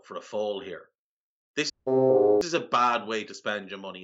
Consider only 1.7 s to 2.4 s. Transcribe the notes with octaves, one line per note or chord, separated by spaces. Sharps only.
C3
G#2